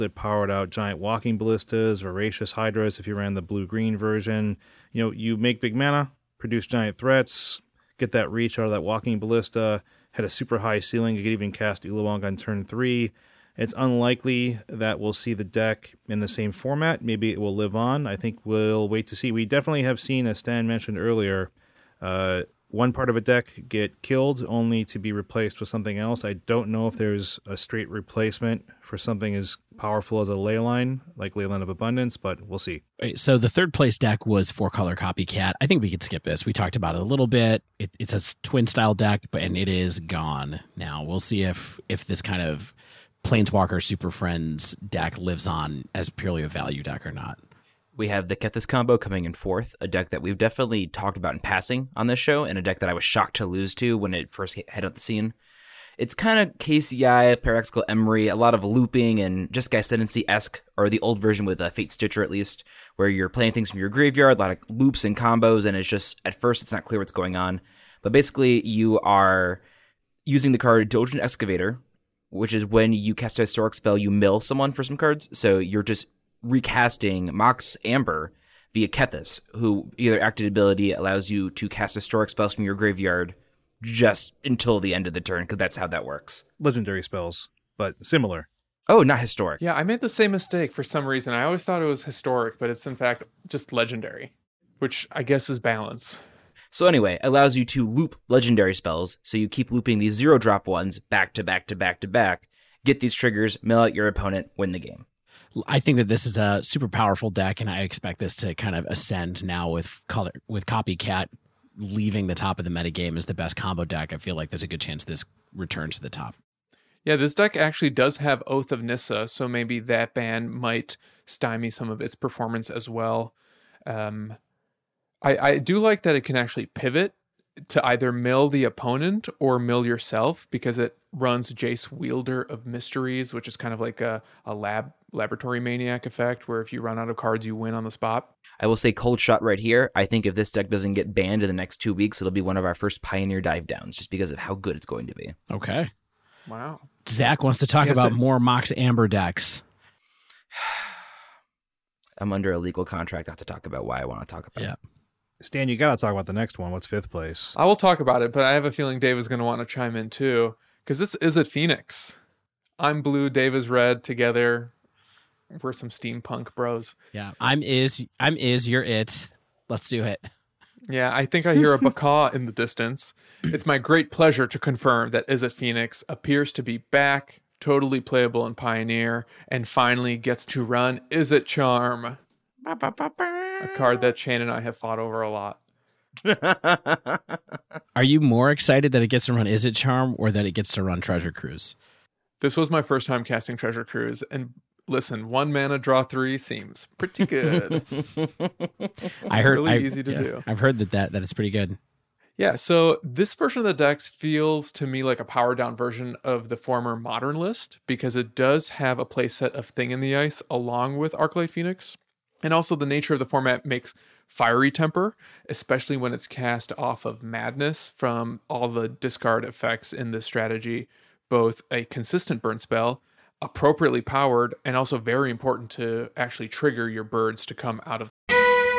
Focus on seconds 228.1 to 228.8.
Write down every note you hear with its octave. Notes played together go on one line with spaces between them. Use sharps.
B4